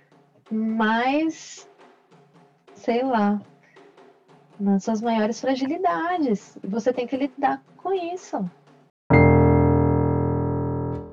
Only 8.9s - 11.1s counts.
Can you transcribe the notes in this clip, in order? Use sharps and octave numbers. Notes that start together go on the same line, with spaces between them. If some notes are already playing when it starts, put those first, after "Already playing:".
E1 C7